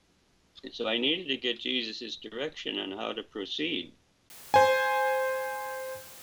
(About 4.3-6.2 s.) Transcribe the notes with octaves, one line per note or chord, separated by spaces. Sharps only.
C5 G#5